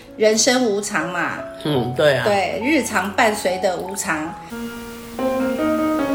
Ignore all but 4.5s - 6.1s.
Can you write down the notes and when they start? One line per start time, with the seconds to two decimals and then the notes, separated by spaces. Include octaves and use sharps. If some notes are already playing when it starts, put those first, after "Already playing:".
Already playing: A#3
5.19 C4
5.40 A#3
5.59 D#4
5.78 D#4
5.99 C#4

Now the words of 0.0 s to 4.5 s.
人生无常嘛，嗯，对啊，对，日常伴随的无常，